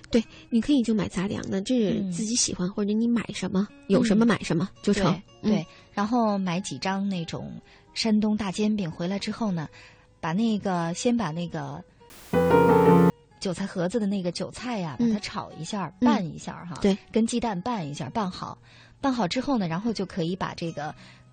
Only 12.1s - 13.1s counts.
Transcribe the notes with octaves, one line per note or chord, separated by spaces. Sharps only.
F2 B4
C#3 F3 A#4
F2 A4
C#3 F3 A4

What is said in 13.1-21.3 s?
韭菜盒子的那个韭菜呀，把它炒一下，拌一下哈，对，跟鸡蛋拌一下，拌好，拌好之后呢，然后就可以把这个